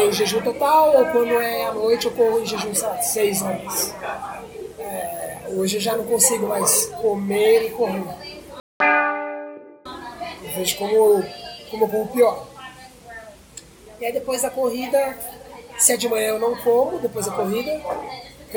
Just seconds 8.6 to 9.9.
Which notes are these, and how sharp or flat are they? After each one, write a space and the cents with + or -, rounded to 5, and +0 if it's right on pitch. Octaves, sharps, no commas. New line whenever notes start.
D4 +5 G#4 -35 F#5 +0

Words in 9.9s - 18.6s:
Eu vejo como, como eu como pior. E aí depois da corrida, se é de manhã eu não como, depois da corrida, porque